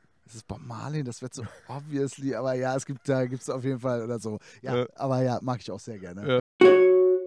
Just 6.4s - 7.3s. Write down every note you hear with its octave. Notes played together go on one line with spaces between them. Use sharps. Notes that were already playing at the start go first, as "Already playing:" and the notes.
F#4 C#5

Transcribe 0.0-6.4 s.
das ist Bob Marley, das wird so obviously, aber ja, es gibt da gibt es auf jeden Fall oder so. Ja, ja, aber ja, mag ich auch sehr gerne.